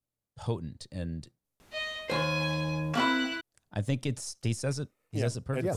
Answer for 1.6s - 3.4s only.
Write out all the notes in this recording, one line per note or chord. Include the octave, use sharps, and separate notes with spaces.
D#5
D#2 C5 G#5
A#3 C4 E4 B5 F#6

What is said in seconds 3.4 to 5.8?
I think it's he says it he Yeah, says it perfectly.